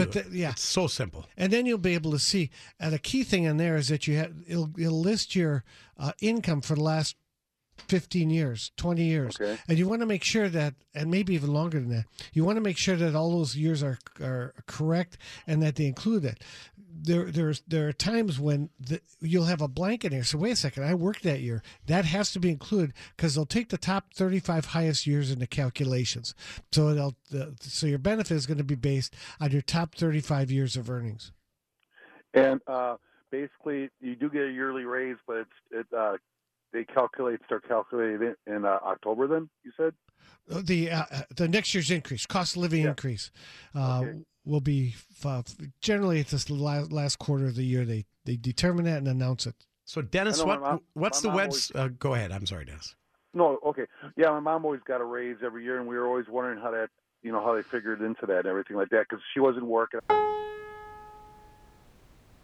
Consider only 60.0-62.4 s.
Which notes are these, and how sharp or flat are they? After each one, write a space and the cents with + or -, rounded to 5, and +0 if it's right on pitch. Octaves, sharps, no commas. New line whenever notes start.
G#4 +30